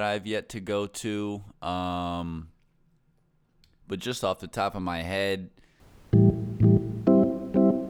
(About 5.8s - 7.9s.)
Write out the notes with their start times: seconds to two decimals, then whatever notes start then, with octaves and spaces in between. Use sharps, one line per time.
6.13 A2 E3 G3
6.60 A2 E3 G3
7.07 G3 C4 E4
7.54 G3 C4 E4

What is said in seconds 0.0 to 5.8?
I've yet to go to. Um, but just off the top of my head,